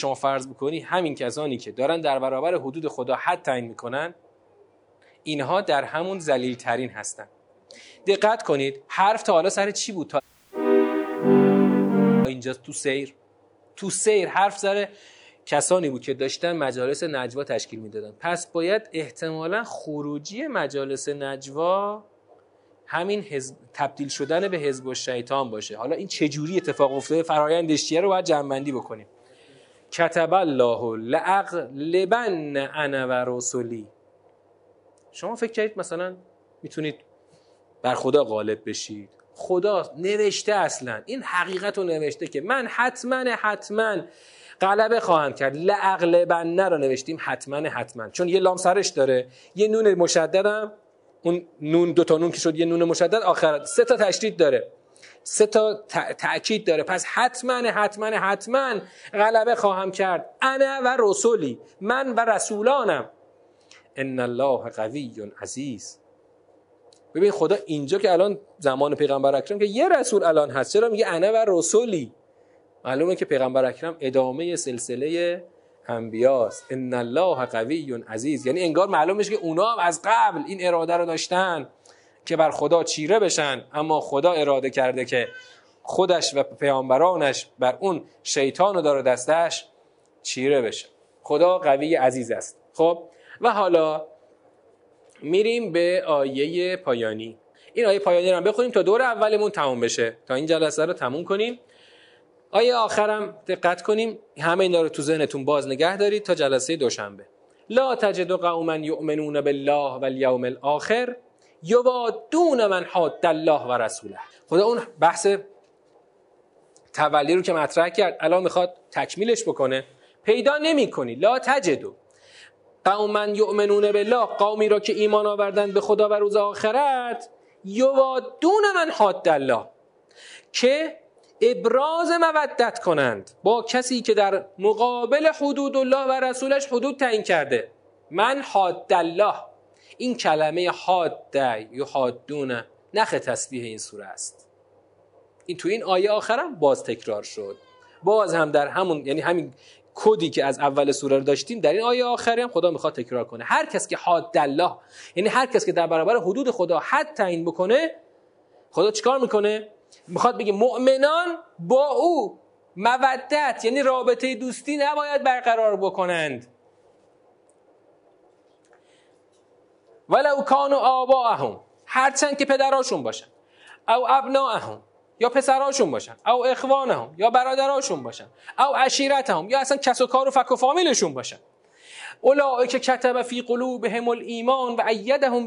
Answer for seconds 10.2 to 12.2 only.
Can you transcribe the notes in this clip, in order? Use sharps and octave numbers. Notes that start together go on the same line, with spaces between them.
B3 D#4 G4
D3 G3 B3 E4 G4
D3 G3 A#3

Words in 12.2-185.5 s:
اینجا تو سیر؟ تو سیر حرف سر کسانی بود که داشتن مجالس نجوا تشکیل می‌دادن. پس باید احتمالا خروجی مجالس نجوا همین حزب تبدیل شدن به حزب و شیطان باشه. حالا این چجوری اتفاق افتاده؟ فرایندش چیه رو باید جنبندی بکنیم. کتب الله لبن انا و رسولی. شما فکر کردید مثلا می‌تونید بر خدا غالب بشید. خدا نوشته اصلا. این حقیقت رو نوشته که من حتما حتما غلبه خواهم کرد. لعقلبنه رو نوشتیم حتما حتما. چون یه لام سرش داره. یه نون مشددم. اون نون دو تا نون که شد یه نون مشدد آخر سه تا تشدید داره. سه تا تأکید داره. پس حتما حتما حتما غلبه خواهم کرد. انا و رسولی. من و رسولانم. ان الله قوی عزیز. ببین خدا اینجا که الان زمان پیغمبر اکرم که یه رسول الان هست. چرا میگه انا و رسولی؟ معلومه که پیغمبر اکرم ادامه سلسله انبیاست. ان الله قوی عزیز. یعنی انگار معلوم میشه که اونا از قبل این اراده رو داشتن که بر خدا چیره بشن. اما خدا اراده کرده که خودش و پیامبرانش بر اون شیطان رو داره دستش چیره بشه. خدا قوی عزیز است. خب؟ و حالا میریم به آیه پایانی. این آیه پایانی رو بخونیم تا دور اولمون تموم بشه. تا این جلسه رو تموم کنیم. آیه آخرم دقت کنیم. همه اینا رو تو ذهنتون باز نگه دارید تا جلسه دوشنبه. لا تجد قوما یؤمنون بالله والیوم الاخر یوادون من حاد الله و رسوله. خدا اون بحث تولی رو که مطرح کرد الان می‌خواد تکمیلش بکنه. پیدا نمی کنی لا تجدو. قوما یؤمنون بالله قومی را که ایمان آوردن به خدا و روز آخرت یوادون من حاد الله که ابراز مودت کنند با کسی که در مقابل حدود الله و رسولش حدود تعیین کرده. من حاد الله. این کلمه حاد یحادون نخ تسبیح این سوره است. این تو این آیه آخرم باز تکرار شد. باز هم در همون یعنی همین کدی که از اول سوره رو داشتیم در این آیه آخری هم خدا می‌خواد تکرار کنه. هر کس که حاد الله یعنی هر کس که در برابر حدود خدا حد تعیین بکنه خدا چیکار می‌کنه؟ می‌خواد بگه مؤمنان با او مودت یعنی رابطه دوستی نباید برقرار بکنند. ولو کانوا آباءهم هرچند که پدراشون باشن او ابناءهم. یا پسراشون باشن او اخوانهم یا برادراشون باشن او عشیرتهم یا اصلا کس و کار و فک و فامیلشون باشن. اولئک کتب فی قلوبهم الایمان و ایدهم